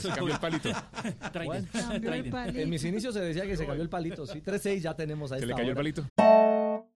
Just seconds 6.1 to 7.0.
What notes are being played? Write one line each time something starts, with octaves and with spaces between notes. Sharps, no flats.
A3 D#5 F#5 A5 A#5